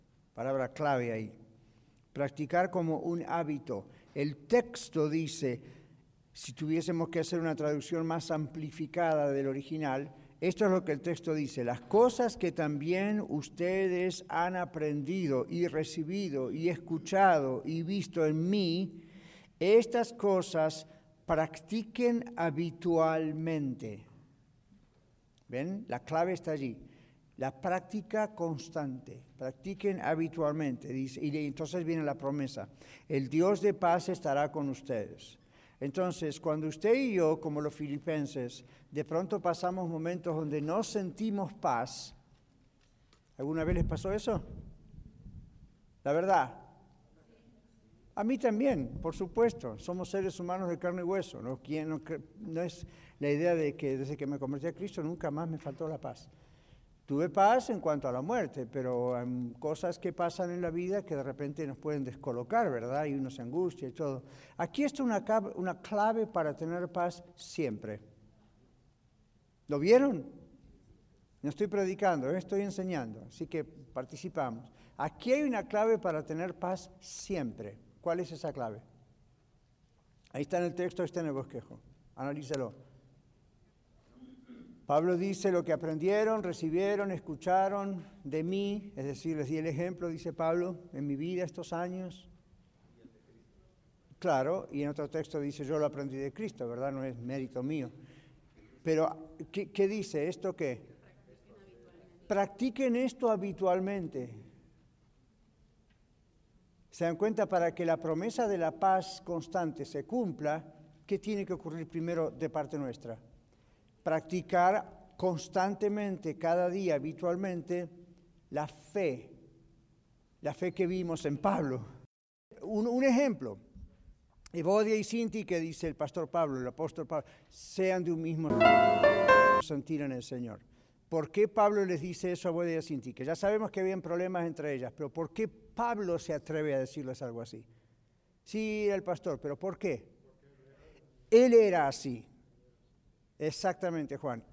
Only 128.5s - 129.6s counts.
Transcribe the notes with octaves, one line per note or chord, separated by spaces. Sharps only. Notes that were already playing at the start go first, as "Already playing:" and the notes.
Already playing: A2 F3 G#3 B3
E5
F5
D5
C5